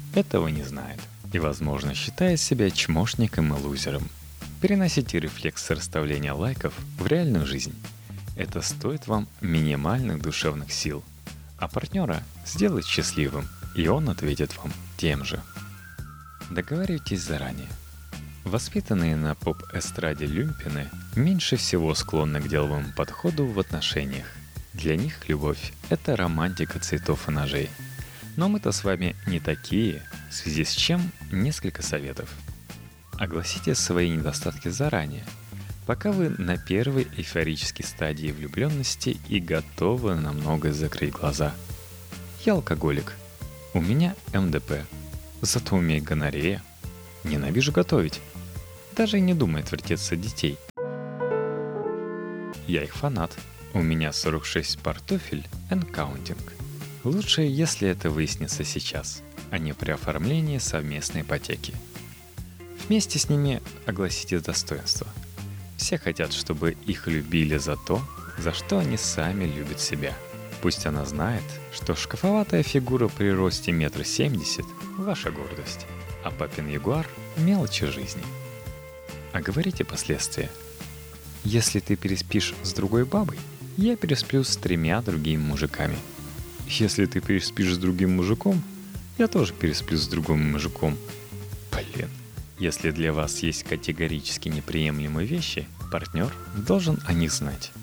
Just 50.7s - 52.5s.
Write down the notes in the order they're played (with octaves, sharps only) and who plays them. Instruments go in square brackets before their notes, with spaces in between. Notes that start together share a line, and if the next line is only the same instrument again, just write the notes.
[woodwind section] D3 G#3 B3 [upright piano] B4
[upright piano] B4
A4
A4
G#4
[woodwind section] F3 G#3 D4 F4 [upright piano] A4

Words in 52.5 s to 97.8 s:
Я их фанат. У меня 46 пар туфель and counting. Лучше, если это выяснится сейчас, а не при оформлении совместной ипотеки. Вместе с ними огласите достоинства. Все хотят, чтобы их любили за то, за что они сами любят себя. Пусть она знает, что шкафоватая фигура при росте метра семьдесят– ваша гордость а папин ягуар– мелочи жизни. А говорите последствия. Если ты переспишь с другой бабой, я пересплю с тремя другими мужиками. Если ты переспишь с другим мужиком, я тоже пересплю с другим мужиком. Блин. Если для вас есть категорически неприемлемые вещи, партнер должен о них знать.